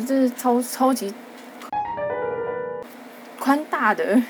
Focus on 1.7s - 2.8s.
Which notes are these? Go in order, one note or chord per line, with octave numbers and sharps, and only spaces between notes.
G#5
A#5
D5
B4
A#4
B4
A#4
B4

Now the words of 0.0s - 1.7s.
这是超超级